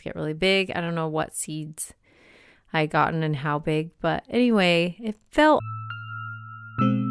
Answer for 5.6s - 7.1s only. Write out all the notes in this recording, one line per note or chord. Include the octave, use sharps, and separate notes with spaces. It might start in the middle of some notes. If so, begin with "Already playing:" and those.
Already playing: A2 E6
F6
B2 G#3 C4 E6